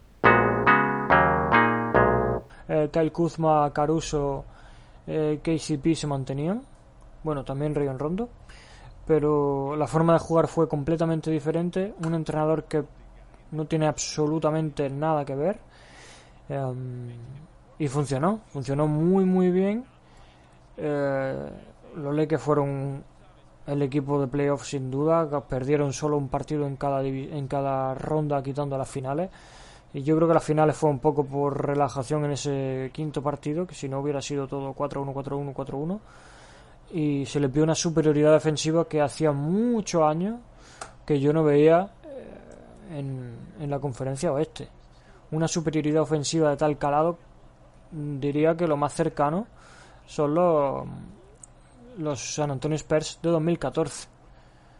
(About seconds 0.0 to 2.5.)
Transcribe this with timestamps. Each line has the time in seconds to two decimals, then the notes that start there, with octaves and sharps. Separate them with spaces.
0.24 A#1 A#2 G#3 B3 F#4
0.67 C#3 G#3 B3 F#4
1.10 D#2 C#3 F#3 A#3
1.52 A#2 A#3 D#4 G#4
1.95 B1 A#2 G#3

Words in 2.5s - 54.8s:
eh, Kyle Kuzma, Caruso eh, KCP se mantenían. Bueno, también Rayon Rondo. Pero la forma de jugar fue completamente diferente. Un entrenador que no tiene absolutamente nada que ver. Em, y funcionó. Funcionó muy, muy bien. Eh, los Lakers fueron el equipo de playoffs sin duda. Perdieron solo un partido en cada, en cada ronda quitando las finales. Y yo creo que las finales fue un poco por relajación en ese quinto partido, que si no hubiera sido todo 4-1, 4-1, 4-1. Y se le vio una superioridad defensiva que hacía muchos años que yo no veía en, en la conferencia oeste. Una superioridad ofensiva de tal calado, diría que lo más cercano son los, los San Antonio Spurs de 2014